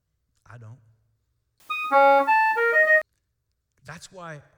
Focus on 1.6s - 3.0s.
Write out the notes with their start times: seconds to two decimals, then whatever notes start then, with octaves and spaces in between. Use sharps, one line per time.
1.70 D#6
1.92 C#4
2.28 A5
2.57 A#4
2.73 D#5
2.86 D#5